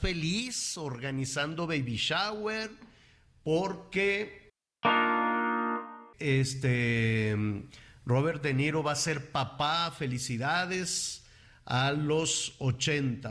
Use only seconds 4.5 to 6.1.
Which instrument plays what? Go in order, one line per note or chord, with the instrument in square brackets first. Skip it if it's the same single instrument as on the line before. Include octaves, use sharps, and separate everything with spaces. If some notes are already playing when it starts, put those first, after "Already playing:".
[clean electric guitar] A#3 D4 D#4 F4 A#4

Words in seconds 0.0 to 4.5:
feliz organizando baby shower, porque